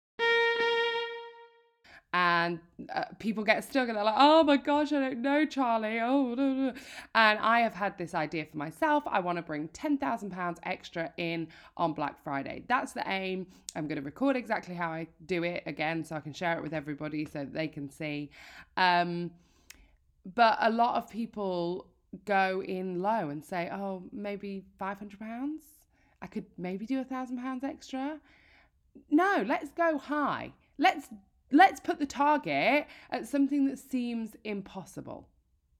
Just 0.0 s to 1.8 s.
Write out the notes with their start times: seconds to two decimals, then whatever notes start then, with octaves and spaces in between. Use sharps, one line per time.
0.20 A#4
0.58 A#4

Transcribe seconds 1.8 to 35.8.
And uh, people get stuck and they're like, oh my gosh, I don't know, Charlie. Oh, blah, blah. and I have had this idea for myself. I want to bring £10,000 extra in on Black Friday. That's the aim. I'm going to record exactly how I do it again so I can share it with everybody so they can see. Um, but a lot of people go in low and say, oh, maybe £500? I could maybe do a thousand pounds extra. No, let's go high. Let's let's put the target at something that seems impossible.